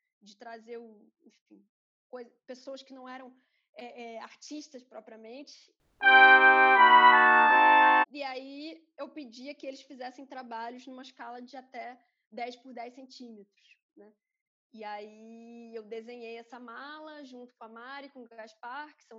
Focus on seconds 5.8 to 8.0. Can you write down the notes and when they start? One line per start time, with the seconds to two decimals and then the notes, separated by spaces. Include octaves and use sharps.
6.02 C4 D#4 G4 G5
6.37 G5
6.74 A#3 D#4 F#4 B5
7.10 A5
7.46 C4 D#4 F#4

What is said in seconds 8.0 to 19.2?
E aí eu pedia que eles fizessem trabalhos numa escala de até 10 por 10 centímetros, né? E aí eu desenhei essa mala junto com a Mari, com o Gaspar, que são